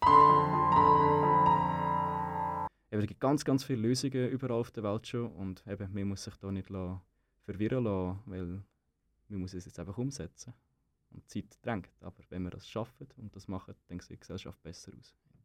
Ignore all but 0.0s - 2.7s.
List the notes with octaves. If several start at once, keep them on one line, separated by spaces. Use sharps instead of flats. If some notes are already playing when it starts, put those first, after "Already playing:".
B5
D3 C6
F2
F2
A#5
D3 B5
D3
F2
A#5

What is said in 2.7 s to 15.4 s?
Eben, es gibt ganz, ganz viele Lösungen überall auf der Welt schon und eben, man muss sich da nicht verwirren lassen, weil man muss es jetzt einfach umsetzen. Und die Zeit drängt. Aber wenn wir das schaffen und das machen, dann sieht die Gesellschaft besser aus in